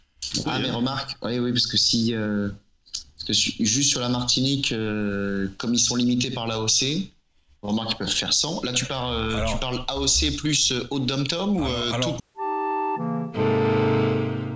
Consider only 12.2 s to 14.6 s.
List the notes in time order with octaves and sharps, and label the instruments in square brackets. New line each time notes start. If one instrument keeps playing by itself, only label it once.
[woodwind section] D#4 G4 A5
C#3 E3 A#3
[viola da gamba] G#2 C3 A#3 [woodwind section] A4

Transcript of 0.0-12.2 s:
Ah, Oui, mais hein. remarque, oui, oui, parce que si. euh, parce que su- juste sur la Martinique, euh, comme ils sont limités par l'AOC, remarque, ils peuvent faire 100. Là, tu, parles, euh, Alors- tu parles AOC plus euh, Haute-Dom-Tom ou euh, Alors, toute